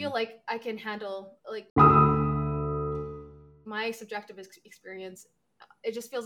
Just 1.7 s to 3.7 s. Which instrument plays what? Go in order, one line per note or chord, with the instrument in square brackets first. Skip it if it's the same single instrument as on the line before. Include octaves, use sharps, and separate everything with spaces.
[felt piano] D2 B5 D#6 E6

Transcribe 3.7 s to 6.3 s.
my subjective ex- experience. It just feels